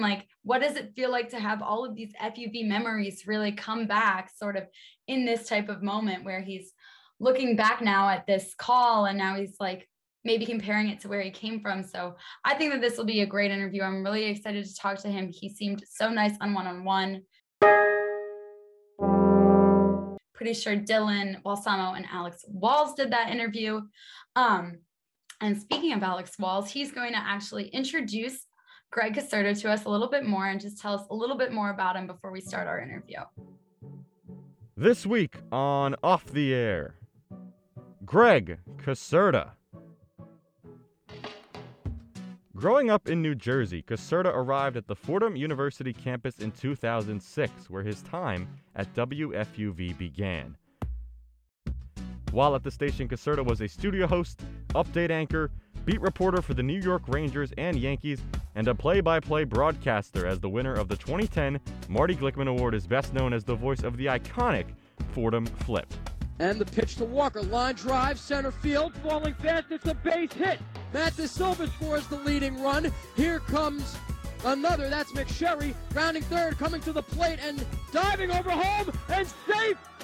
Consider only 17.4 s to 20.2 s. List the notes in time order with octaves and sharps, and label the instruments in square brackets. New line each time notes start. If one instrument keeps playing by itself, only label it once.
[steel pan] G#4 D#5
[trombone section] F2 G3